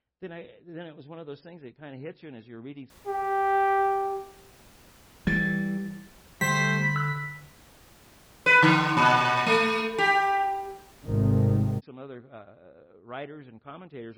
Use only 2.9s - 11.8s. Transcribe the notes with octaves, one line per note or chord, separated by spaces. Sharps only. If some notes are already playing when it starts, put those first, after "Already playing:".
G4
E3 G3 A6
D3 G3 A3 C5 B6
B5
E6 F#6
B4
D3
A#2
A3
G4
G#1 C3 D#3 A3 C4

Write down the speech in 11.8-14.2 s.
some other uh, writers and commentators